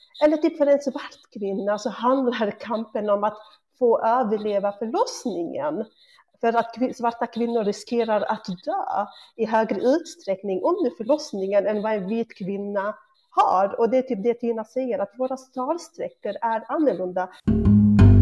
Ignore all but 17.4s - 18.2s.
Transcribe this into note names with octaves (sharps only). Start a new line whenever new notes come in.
D1
G#2
G1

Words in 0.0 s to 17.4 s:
eller typ för en svart kvinna, så handlar kampen om att få överleva förlossningen. För att svarta kvinnor riskerar att dö i högre utsträckning under förlossningen än vad en vit kvinna har. Och det är typ det Tina säger, att våra startsträckor är annorlunda.